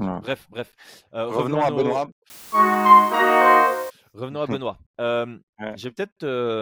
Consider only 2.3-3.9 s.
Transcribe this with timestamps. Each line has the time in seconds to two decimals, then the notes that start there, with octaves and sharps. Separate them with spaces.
2.54 G#3 D#4 F#4 C#6
2.82 C6
3.11 A#3 D#4 F#4 A#5
3.39 C5